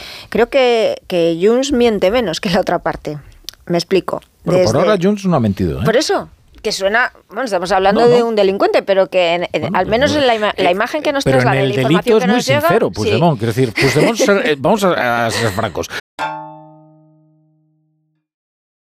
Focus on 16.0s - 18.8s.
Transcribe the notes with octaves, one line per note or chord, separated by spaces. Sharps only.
D#3 A5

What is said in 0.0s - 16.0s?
creo que, que Junts miente menos que la otra parte. Me explico. Bueno, por ahora Junts no ha mentido. ¿eh? Por eso, que suena, bueno, estamos hablando No, no. de un delincuente, pero que en- en- al menos en la, ima- la imagen que nos Pero en traslada, el la delito es que muy llega, sincero, sí. Puigdemont. Quiero decir, Puigdemont se- eh, vamos a, a ser francos.